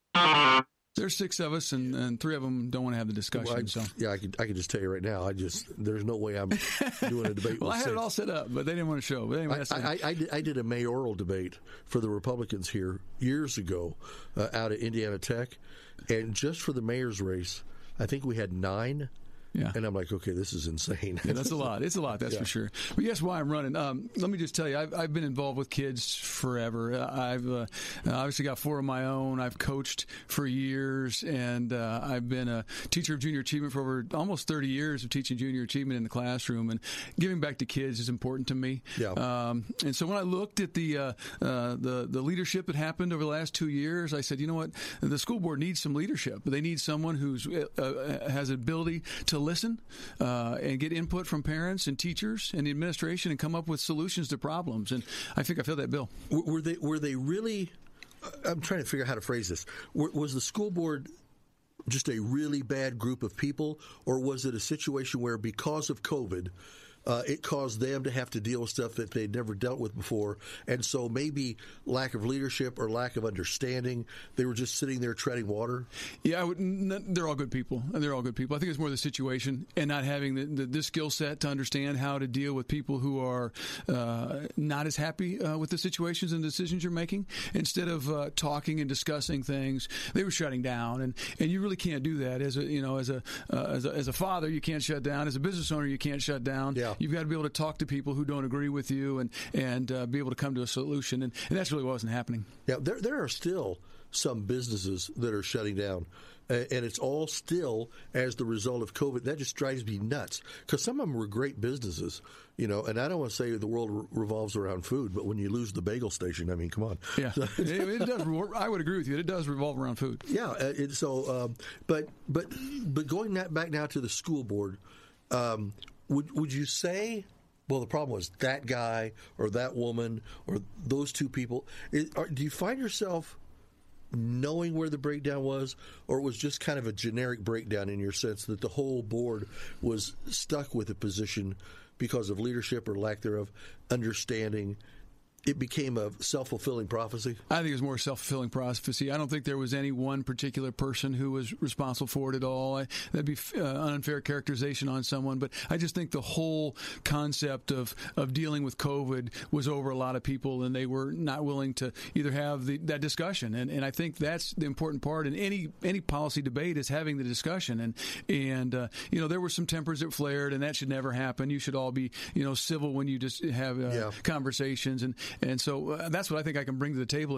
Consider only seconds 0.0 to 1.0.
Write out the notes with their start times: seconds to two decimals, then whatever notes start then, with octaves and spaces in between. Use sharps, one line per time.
0.15 F3
0.24 D#3
0.34 D3
0.44 C3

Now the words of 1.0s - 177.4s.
there's six of us, and, and three of them don't want to have the discussion. Well, I, so. yeah, I could I could just tell you right now. I just there's no way I'm doing a debate. Well, I had six. it all set up, but they didn't want to show. But anyway, I, I, I, did, I did a mayoral debate for the Republicans here years ago uh, out at Indiana Tech, and just for the mayor's race, I think we had nine. Yeah. And I'm like, okay, this is insane. Yeah, that's a lot. It's a lot, that's Yeah. for sure. But yes, why I'm running. Um, let me just tell you, I've, I've been involved with kids forever. I've uh, obviously got four of my own. I've coached for years, and uh, I've been a teacher of junior achievement for over almost 30 years of teaching junior achievement in the classroom. And giving back to kids is important to me. Yeah. Um, and so when I looked at the uh, uh, the the leadership that happened over the last two years, I said, you know what, the school board needs some leadership. They need someone who's uh, uh, has ability to listen uh, and get input from parents and teachers and the administration and come up with solutions to problems. And I think I filled that bill. Were they were they really? I'm trying to figure out how to phrase this. Was the school board just a really bad group of people, or was it a situation where because of COVID? Uh, it caused them to have to deal with stuff that they'd never dealt with before, and so maybe lack of leadership or lack of understanding. They were just sitting there treading water. Yeah, I would, they're all good people. And they're all good people. I think it's more the situation and not having the, the, the skill set to understand how to deal with people who are uh, not as happy uh, with the situations and decisions you're making. Instead of uh, talking and discussing things, they were shutting down, and, and you really can't do that as a you know as a, uh, as a as a father. You can't shut down. As a business owner, you can't shut down. Yeah. You've got to be able to talk to people who don't agree with you and and uh, be able to come to a solution. And, and that's really what wasn't happening. Yeah, there there are still some businesses that are shutting down, and it's all still as the result of COVID. That just drives me nuts because some of them were great businesses, you know. And I don't want to say the world re- revolves around food, but when you lose the bagel station, I mean, come on. Yeah, it, it does. I would agree with you. It does revolve around food. Yeah, uh, it, so um, but but but going that back now to the school board, um, would would you say? Well, the problem was that guy or that woman or those two people. Are, do you find yourself knowing where the breakdown was, or it was just kind of a generic breakdown in your sense that the whole board was stuck with a position because of leadership or lack thereof, understanding, it became a self fulfilling prophecy? I think it was more self fulfilling prophecy. I don't think there was any one particular person who was responsible for it at all. I, that'd be uh, unfair characterization on someone. But I just think the whole concept of, of dealing with COVID was over a lot of people, and they were not willing to either have the, that discussion. And, and I think that's the important part in any any policy debate is having the discussion. And and uh, you know there were some tempers that flared, and that should never happen. You should all be you know civil when you just have uh, yeah. conversations and and so uh, that's what I think I can bring to the table